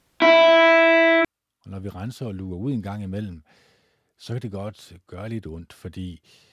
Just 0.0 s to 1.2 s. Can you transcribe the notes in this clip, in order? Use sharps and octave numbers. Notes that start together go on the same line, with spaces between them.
E4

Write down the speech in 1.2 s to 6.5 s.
Og når vi renser og luger ud en gang imellem, så kan det godt gøre lidt ondt, fordi